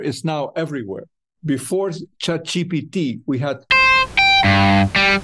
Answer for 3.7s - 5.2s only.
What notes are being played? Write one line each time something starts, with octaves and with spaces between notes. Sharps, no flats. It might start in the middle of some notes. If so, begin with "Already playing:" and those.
C5
G5
G2
G3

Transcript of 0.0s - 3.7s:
is now everywhere. Before ChatGPT, we had